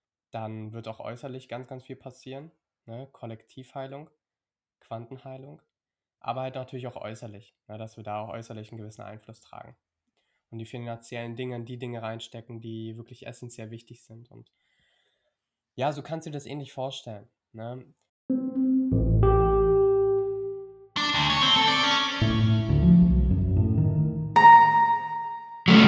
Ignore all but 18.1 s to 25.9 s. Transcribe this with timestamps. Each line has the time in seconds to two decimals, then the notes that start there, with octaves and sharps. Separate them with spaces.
18.30 C4
18.92 A1
19.23 G4
20.97 D4
21.14 D2
21.30 C#5
21.43 C4
21.56 A4
21.67 D5
21.83 C#4
22.21 A2
22.69 D2
22.82 F3
23.02 B1
23.31 F#2
23.56 A2
23.77 D#3
24.36 A#5
25.68 F#3 A3 C#4